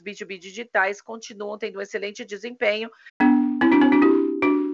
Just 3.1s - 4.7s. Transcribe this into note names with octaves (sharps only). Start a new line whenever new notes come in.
B3 D4
C4 E4
D4 F#4
C4
D4 F#4
E4 G4
D4 F#4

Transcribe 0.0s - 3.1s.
B2B digitais continuam tendo um excelente desempenho,